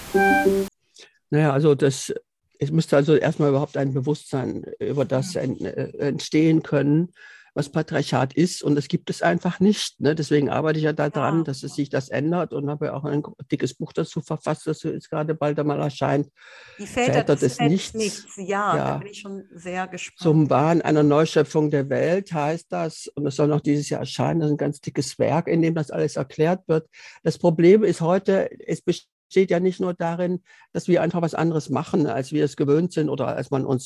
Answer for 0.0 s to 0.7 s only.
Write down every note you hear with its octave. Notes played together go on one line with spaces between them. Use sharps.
G3 G5
D4
G3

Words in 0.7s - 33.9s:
Naja, also das, es müsste also erstmal überhaupt ein Bewusstsein über das entstehen können. was Patriarchat ist und das gibt es einfach nicht. Ne? Deswegen arbeite ich ja daran, ja. dass es sich das ändert und habe ja auch ein dickes Buch dazu verfasst, das jetzt gerade bald einmal erscheint. Die Väter, Väter des, des Nichts. Nichts. Ja, ja, da bin ich schon sehr gespannt. Zum Wahn einer Neuschöpfung der Welt heißt das und es soll noch dieses Jahr erscheinen. Das ist ein ganz dickes Werk, in dem das alles erklärt wird. Das Problem ist heute, es besteht besteht ja nicht nur darin, dass wir einfach was anderes machen, als wir es gewöhnt sind oder als man uns